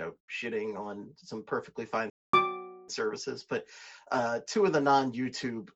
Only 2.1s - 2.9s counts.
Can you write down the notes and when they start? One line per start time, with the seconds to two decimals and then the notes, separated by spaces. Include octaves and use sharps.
2.33 F#4 D6